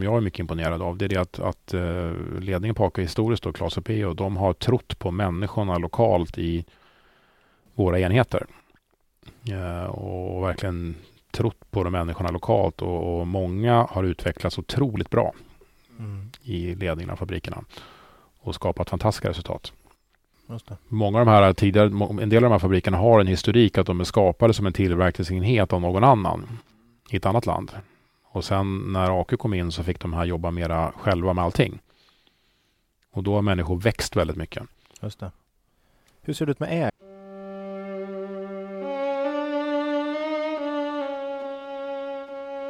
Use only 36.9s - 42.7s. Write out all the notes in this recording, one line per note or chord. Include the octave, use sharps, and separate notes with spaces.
G3
C#4
D4
D#4
D4
C#4
C#4
C#4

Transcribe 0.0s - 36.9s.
jag är mycket imponerad av. Det är det att, att eh, ledningen på Aker historiskt, och Klas och Peo, de har trott på människorna lokalt i våra enheter. Eh, och verkligen trott på de människorna lokalt och, och många har utvecklats otroligt bra Mm. i ledningen av fabrikerna och skapat fantastiska resultat. Många av de här tidigare, en del av de här fabrikerna har en historik att de är skapade som en tillverkningsenhet av någon annan i ett annat land. Och sen när AQ kom in så fick de här jobba mera själva med allting. Och då har människor växt väldigt mycket. Just det. Hur ser det ut med